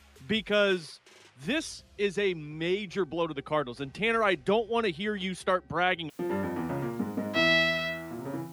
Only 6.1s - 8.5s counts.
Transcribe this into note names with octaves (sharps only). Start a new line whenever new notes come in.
F3
G2 G3
F2 F3
E2 E3
C#2 C#3
A#2 A#3
G#2 G#3
G#2 G#3
E2 E3 E5
A#2
C3
C#3
E3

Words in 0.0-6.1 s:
because this is a major blow to the Cardinals. And Tanner, I don't want to hear you start bragging